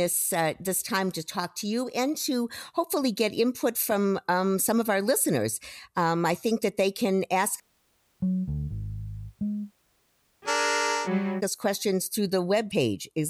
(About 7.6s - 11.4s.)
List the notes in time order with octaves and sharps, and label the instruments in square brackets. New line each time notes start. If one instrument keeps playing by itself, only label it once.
[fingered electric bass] F#3
D2
G#1
G#3
[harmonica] D4 A#4 [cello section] G#4
[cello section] F#3 G3